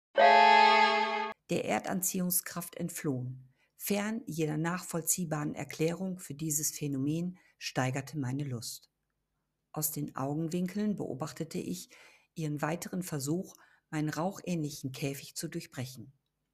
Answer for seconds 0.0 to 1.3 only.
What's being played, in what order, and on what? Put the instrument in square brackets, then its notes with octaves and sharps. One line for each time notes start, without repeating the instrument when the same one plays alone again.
[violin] A3 G#4 [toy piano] C#5 E5 F5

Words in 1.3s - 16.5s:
der Erdanziehungskraft entflohen, fern jeder nachvollziehbaren Erklärung für dieses Phänomen, steigerte meine Lust. Aus den Augenwinkeln beobachtete ich ihren weiteren Versuch, meinen rauchähnlichen Käfig zu durchbrechen.